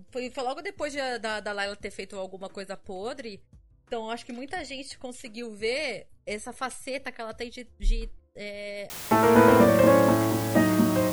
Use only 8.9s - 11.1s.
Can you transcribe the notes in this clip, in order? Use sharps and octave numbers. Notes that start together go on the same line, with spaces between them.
A2 A3 A4
A#3 A#4
A2 B3 B4
C4 C5
F#3 D5
C#5
C5
A2 C#4 C#5
A2
A2
F#3 D#4 D#5
F#3
C5